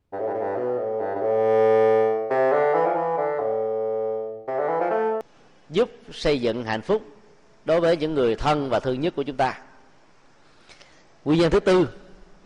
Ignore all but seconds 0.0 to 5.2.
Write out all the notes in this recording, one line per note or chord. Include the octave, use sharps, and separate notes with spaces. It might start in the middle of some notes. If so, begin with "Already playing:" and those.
G2
A2
G2
A2
G2
B2
A2
G2
G2
A2
C3
D3
E3
F3
E3
D3
A2
C3
D3
E3
F3
A3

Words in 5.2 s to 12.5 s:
giúp xây dựng hạnh phúc đối với những người thân và thương nhất của chúng ta. Nguyên nhân thứ tư